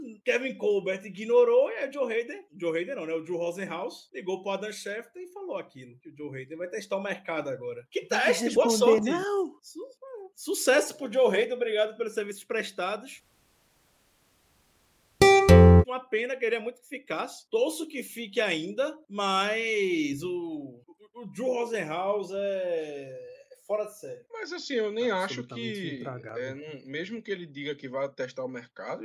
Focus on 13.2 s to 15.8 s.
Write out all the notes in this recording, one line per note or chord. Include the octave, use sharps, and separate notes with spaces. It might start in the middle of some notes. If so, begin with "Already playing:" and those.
G4
F2